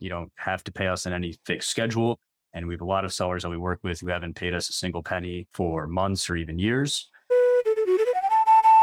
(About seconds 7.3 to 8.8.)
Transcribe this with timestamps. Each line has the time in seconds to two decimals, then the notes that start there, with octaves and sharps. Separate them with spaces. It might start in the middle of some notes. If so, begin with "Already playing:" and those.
Already playing: B4
7.65 A4
7.76 A4
7.86 F#4
7.98 A4
8.06 B4
8.14 F#5
8.22 G5
8.30 A5
8.46 A5
8.63 A5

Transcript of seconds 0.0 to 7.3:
You don't have to pay us in any fixed schedule. And we have a lot of sellers that we work with who haven't paid us a single penny for months or even years.